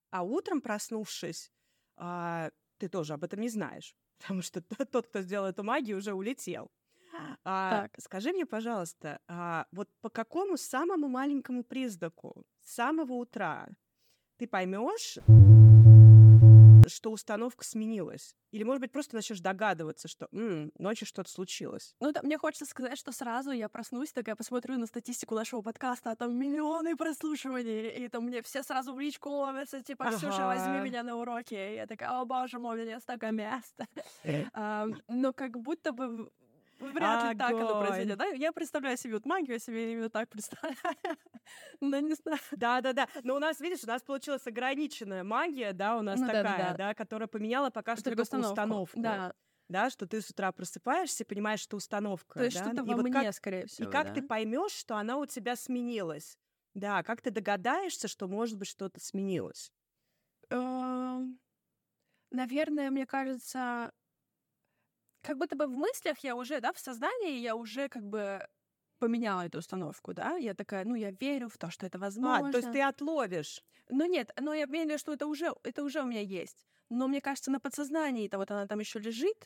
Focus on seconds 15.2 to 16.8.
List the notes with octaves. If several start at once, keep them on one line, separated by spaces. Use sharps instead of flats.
A2
G2
A2
A2
A2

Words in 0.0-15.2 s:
а утром, проснувшись, а, ты тоже об этом не знаешь, потому что тот, кто сделал эту магию, уже улетел. А, так. Скажи мне, пожалуйста, а, вот по какому самому маленькому признаку с самого утра ты поймешь,